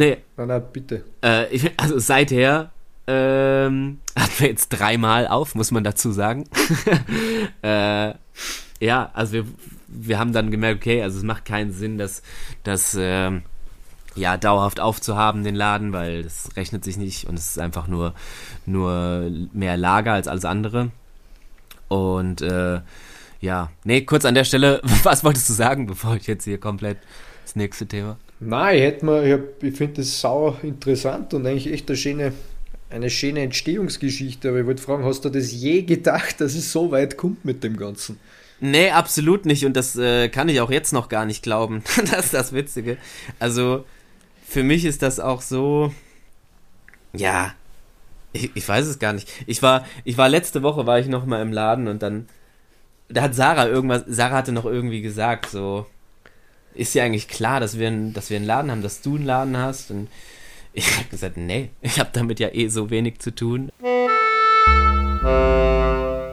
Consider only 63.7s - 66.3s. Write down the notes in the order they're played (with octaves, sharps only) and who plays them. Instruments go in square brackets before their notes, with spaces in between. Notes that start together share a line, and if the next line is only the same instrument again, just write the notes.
[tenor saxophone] B3
A4
[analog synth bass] C#2
[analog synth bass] A1 [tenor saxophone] C3